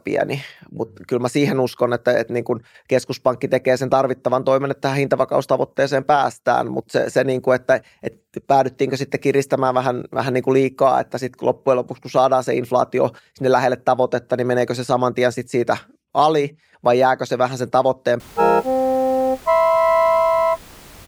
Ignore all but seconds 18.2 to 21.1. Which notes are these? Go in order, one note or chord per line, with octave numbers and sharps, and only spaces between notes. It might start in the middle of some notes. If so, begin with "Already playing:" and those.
F3 G#3 A#4 G#5 E6
C4
E5 B5 C6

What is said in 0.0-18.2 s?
pieni. Mutta kyllä mä siihen uskon, että, että niin kun keskuspankki tekee sen tarvittavan toimen, että tähän hintavakaustavoitteeseen päästään, mutta se, se niin kuin, että, että päädyttiinkö sitten kiristämään vähän, vähän niin kuin liikaa, että sitten loppujen lopuksi, kun saadaan se inflaatio sinne lähelle tavoitetta, niin meneekö se saman tien sitten siitä ali vai jääkö se vähän sen tavoitteen